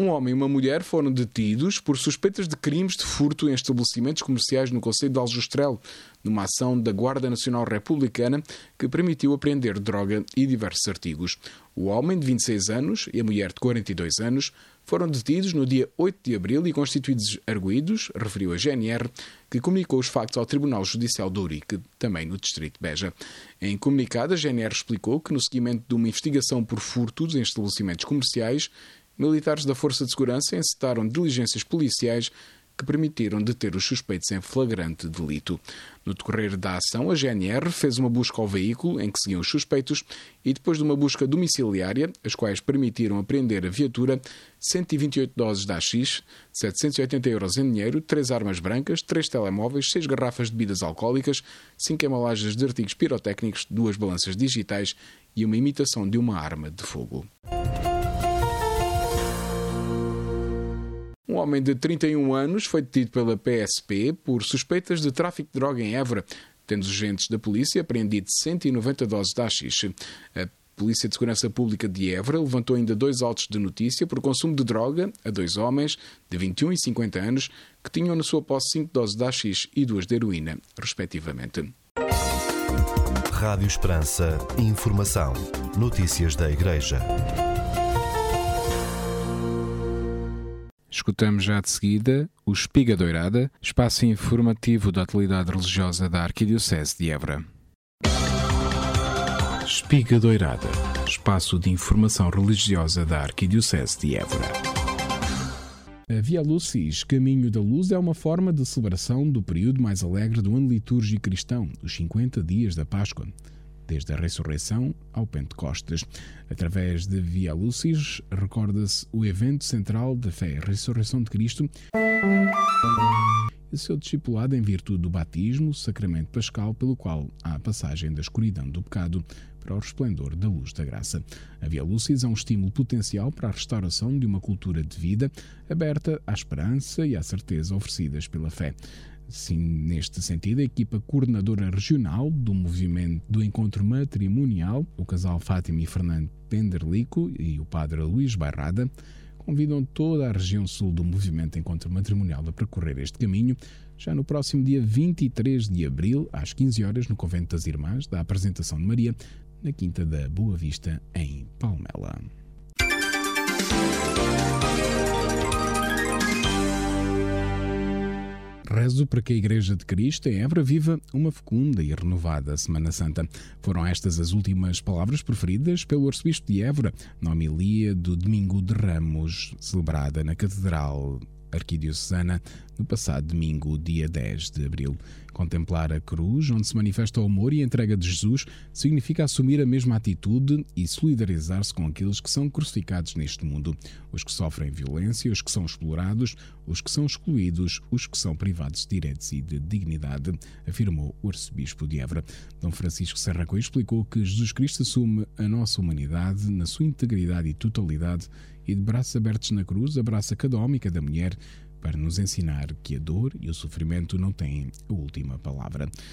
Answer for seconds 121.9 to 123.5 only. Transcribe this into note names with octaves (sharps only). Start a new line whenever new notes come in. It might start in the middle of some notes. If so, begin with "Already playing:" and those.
A3 E5
G3
D6
E6
A#2 D6
A2 A#5
C#6
D6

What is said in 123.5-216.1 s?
e seu discipulado em virtude do batismo, sacramento pascal, pelo qual há a passagem da escuridão do pecado para o resplendor da luz da graça. A Via Lucis é um estímulo potencial para a restauração de uma cultura de vida aberta à esperança e à certeza oferecidas pela fé. Sim, neste sentido, a equipa coordenadora regional do movimento do encontro matrimonial, o casal Fátima e Fernando Penderlico e o padre Luís Barrada, convidam toda a região sul do movimento Encontro Matrimonial a percorrer este caminho, já no próximo dia 23 de abril, às 15 horas, no Convento das Irmãs, da apresentação de Maria, na Quinta da Boa Vista, em Palmela. Rezo para que a Igreja de Cristo em Évora viva uma fecunda e renovada Semana Santa. Foram estas as últimas palavras preferidas pelo Arcebispo de Évora na homilia do Domingo de Ramos, celebrada na Catedral Arquidiocesana no passado domingo, dia 10 de abril. Contemplar a cruz, onde se manifesta o amor e a entrega de Jesus, significa assumir a mesma atitude e solidarizar-se com aqueles que são crucificados neste mundo, os que sofrem violência, os que são explorados, os que são excluídos, os que são privados de direitos e de dignidade, afirmou o arcebispo de Évora. Dom Francisco Serra Coelho explicou que Jesus Cristo assume a nossa humanidade na sua integridade e totalidade e de braços abertos na cruz abraça cada homem e cada mulher para nos ensinar que a dor e o sofrimento não têm a última palavra.